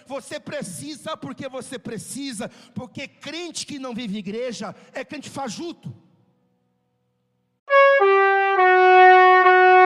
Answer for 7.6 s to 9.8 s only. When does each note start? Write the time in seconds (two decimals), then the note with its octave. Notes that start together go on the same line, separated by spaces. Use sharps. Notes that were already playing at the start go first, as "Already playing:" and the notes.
7.71 C#5
8.00 G4
8.57 F#4
9.44 F#4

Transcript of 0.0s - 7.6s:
Você precisa porque você precisa, porque crente que não vive igreja é crente fajuto.